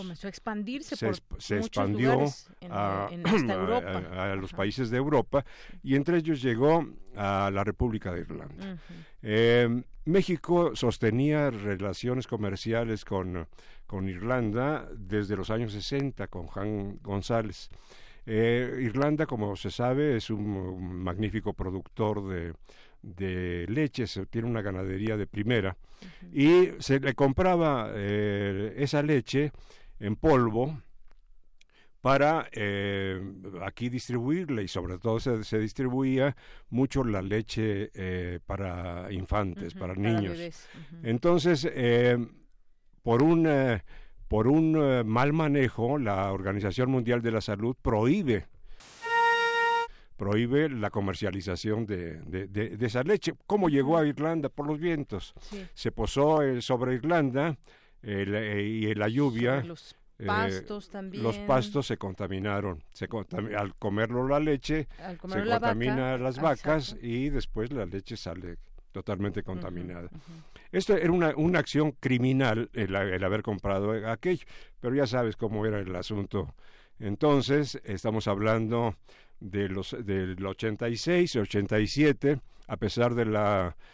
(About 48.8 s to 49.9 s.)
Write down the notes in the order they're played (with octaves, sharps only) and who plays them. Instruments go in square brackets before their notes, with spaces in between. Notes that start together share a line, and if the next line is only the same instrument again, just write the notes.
[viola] A#4 A#5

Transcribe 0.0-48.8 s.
Comenzó a expandirse se, por se expandió a, los países de Europa y entre ellos llegó a la República de Irlanda. Eh, México sostenía relaciones comerciales con, con Irlanda desde los años 60 con Juan González. Eh, Irlanda, como se sabe, es un magnífico productor de, de leche, tiene una ganadería de primera, y se le compraba eh, esa leche en polvo para eh, aquí distribuirla y sobre todo se, distribuía mucho la leche eh, para infantes, para niños. Entonces, por un, por un mal manejo, la Organización Mundial de la Salud prohíbe